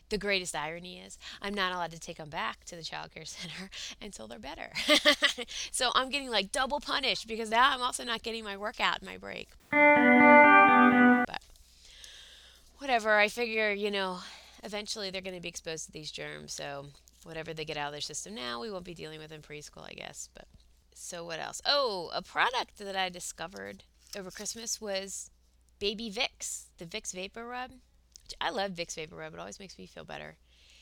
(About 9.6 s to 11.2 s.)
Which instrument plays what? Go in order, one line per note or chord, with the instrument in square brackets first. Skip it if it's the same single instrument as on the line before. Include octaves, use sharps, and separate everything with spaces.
[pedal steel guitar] D4
B3
D4
G4
B3
B3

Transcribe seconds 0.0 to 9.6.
the greatest irony is i'm not allowed to take them back to the child care center until they're better. So i'm getting like double punished because now i'm also not getting my workout and my break.